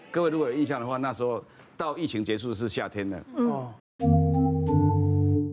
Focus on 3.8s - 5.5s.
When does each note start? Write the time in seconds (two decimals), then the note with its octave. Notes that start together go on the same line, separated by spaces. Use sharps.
4.02 F2 D#3 A#3
4.35 C4
4.68 G2 D3 D4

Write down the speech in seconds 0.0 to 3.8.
各位如果有印象的话，那时候到疫情结束是夏天的哦，